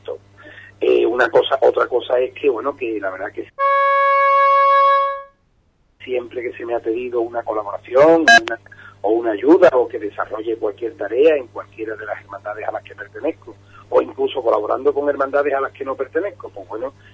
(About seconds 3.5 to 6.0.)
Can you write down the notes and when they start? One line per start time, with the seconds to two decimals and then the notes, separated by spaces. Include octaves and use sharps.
3.60 C#5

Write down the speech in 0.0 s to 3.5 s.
todos. Eh, una cosa, otra cosa es que, bueno, que la verdad que